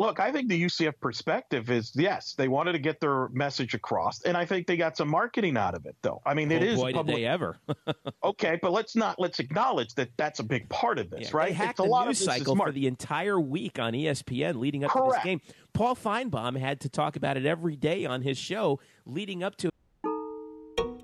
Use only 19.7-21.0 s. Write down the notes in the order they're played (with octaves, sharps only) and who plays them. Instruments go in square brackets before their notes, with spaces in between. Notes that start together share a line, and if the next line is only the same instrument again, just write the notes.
[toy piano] D#4 A4 A#5
[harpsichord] B3 F#4 A#4